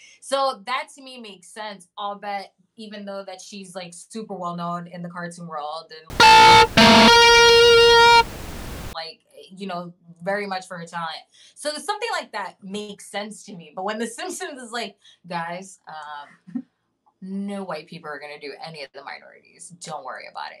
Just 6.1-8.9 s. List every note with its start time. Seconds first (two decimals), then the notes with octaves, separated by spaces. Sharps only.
6.20 A#4 A5
6.78 A3 A#3
7.08 A#4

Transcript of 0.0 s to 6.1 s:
So that to me makes sense. I'll bet, even though that she's like super well known in the cartoon world and